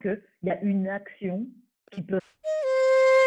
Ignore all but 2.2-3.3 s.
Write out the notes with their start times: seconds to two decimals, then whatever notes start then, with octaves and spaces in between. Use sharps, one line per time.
2.45 D#5
2.64 C5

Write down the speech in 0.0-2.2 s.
qu'il y a une action qui peut...